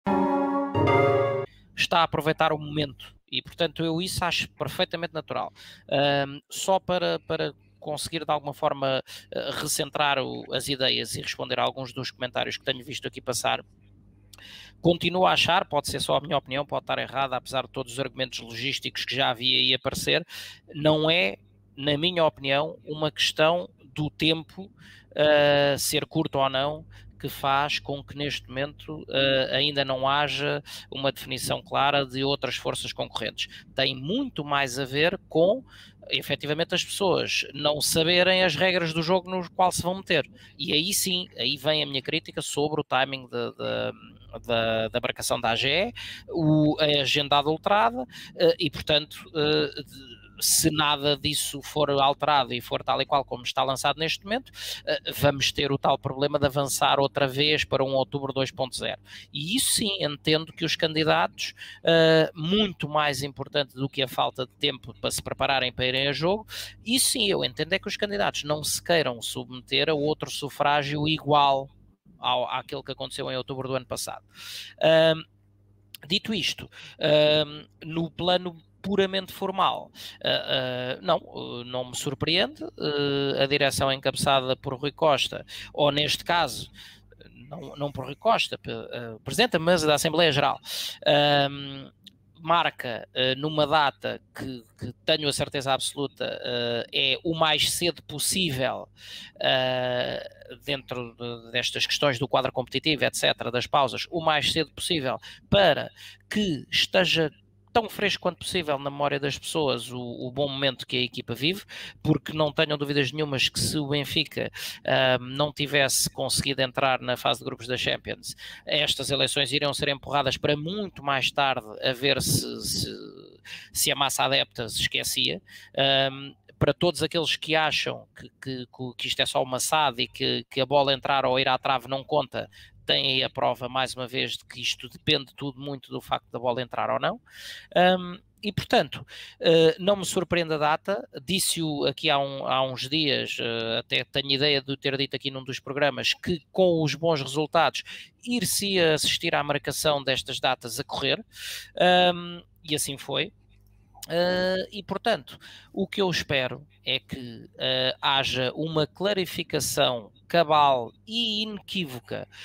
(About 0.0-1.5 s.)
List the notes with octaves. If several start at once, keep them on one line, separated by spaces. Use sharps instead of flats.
G3 C#4 F#4 G#5 A#5
A#2 C#3 A#3 D#4 A#5
G4 G#4 C#5 F5